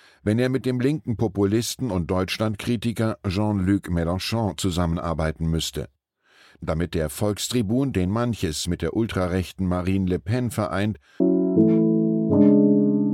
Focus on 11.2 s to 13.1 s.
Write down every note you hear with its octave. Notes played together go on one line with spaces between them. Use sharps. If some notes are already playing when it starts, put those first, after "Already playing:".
Already playing: F#3 C#4 E4
E3 A3 E4
C#3 G#3 D4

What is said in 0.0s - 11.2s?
wenn er mit dem linken Populisten und Deutschlandkritiker Jean-Luc Mélenchon zusammenarbeiten müsste. Damit der Volkstribun, den manches mit der ultrarechten Marine Le Pen vereint,